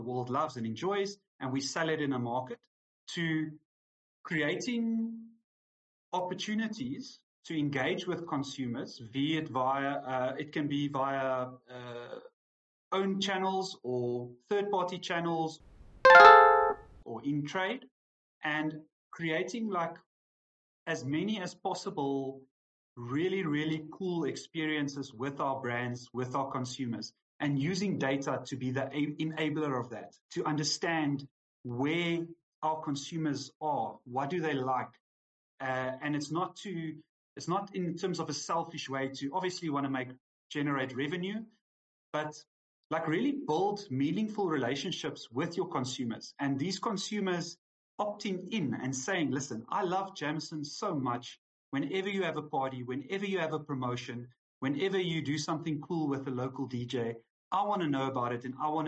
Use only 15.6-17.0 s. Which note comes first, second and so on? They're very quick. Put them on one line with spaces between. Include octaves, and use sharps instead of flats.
C5 A5 F5 G#4 A4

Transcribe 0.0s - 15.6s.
world loves and enjoys, and we sell it in a market. To creating opportunities to engage with consumers, be it via uh, it can be via uh, own channels or third party channels